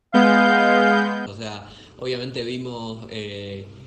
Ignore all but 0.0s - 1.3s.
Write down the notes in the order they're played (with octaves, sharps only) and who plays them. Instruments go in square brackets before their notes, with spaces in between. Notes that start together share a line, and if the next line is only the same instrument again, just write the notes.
[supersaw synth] G#3 B3 G6 [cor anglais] F5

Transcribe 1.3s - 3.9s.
O sea, obviamente vimos eh,